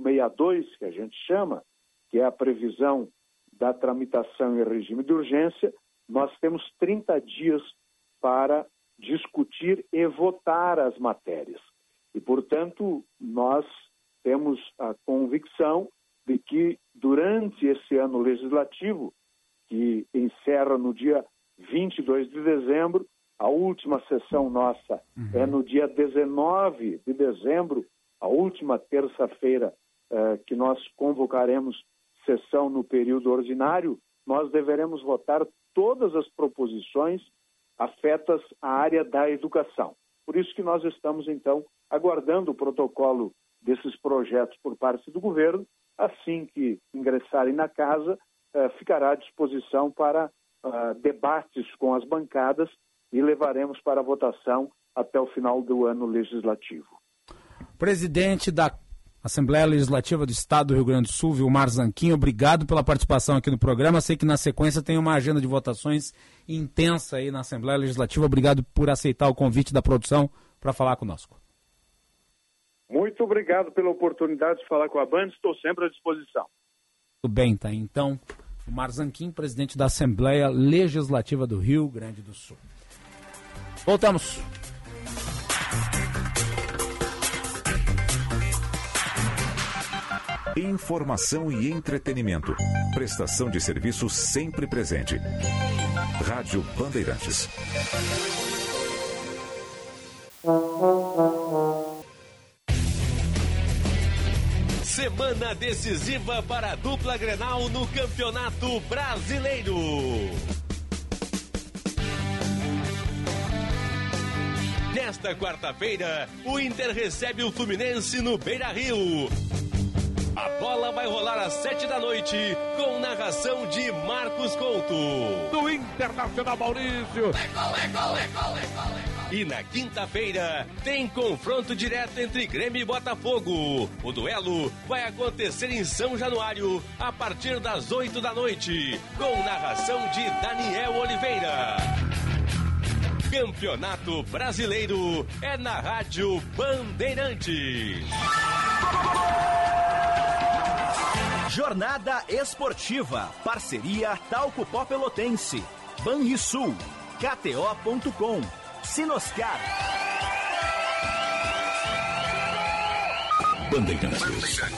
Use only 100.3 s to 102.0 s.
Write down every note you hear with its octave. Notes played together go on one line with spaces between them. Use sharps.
E3
F#3
E3
D#3